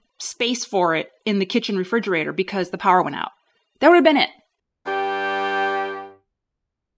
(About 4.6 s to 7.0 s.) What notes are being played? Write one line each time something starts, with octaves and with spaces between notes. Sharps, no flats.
G2 G3 G4